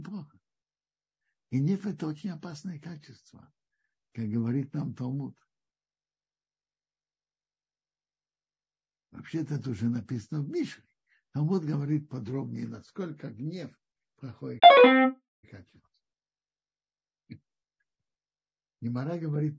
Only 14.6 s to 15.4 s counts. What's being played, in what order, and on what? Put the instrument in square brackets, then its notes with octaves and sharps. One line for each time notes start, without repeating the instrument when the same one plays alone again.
[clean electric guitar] F5
C#5
B4
C4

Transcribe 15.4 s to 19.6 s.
качество. Немара говорит